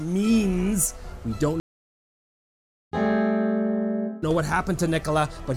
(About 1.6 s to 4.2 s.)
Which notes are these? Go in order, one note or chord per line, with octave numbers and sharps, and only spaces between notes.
G3 A3 C4 G#4